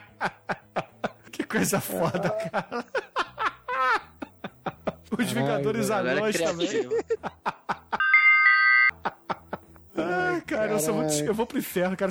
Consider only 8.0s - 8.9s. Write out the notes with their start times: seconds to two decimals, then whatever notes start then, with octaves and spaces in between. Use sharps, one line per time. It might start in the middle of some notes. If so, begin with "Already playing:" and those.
Already playing: D#6 G6
8.14 C7
8.46 B6